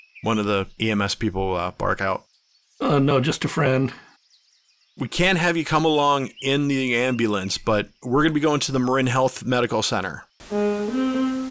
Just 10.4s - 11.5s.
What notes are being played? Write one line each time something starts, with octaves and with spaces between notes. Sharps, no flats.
G#3
C4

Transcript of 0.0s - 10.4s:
One of the EMS people uh, bark out. Uh, no, just a friend. We can't have you come along in the ambulance, but we're going to be going to the Marin Health Medical Center.